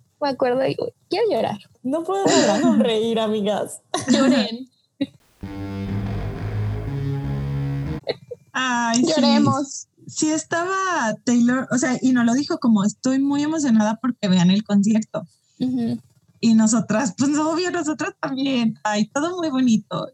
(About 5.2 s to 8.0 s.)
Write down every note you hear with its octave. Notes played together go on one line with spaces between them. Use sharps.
G2
G#1
G1
G#1
C#3
C#2
D#2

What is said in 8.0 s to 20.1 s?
Ay, sí. Lloremos. Sí estaba Taylor, o sea, y nos lo dijo como estoy muy emocionada porque vean el concierto. Y nosotras, pues obvio, nosotras también. Ay, todo muy bonito.